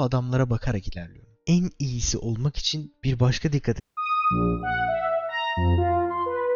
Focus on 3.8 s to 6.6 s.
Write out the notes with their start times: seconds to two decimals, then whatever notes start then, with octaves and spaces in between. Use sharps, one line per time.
3.97 D#6
4.30 A#1
4.63 F#5
4.88 E5
5.29 A#5
5.57 F2
5.77 F4
6.10 C6
6.26 B4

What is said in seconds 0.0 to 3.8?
adamlara bakarak ilerliyorum. En iyisi olmak için bir başka dikkat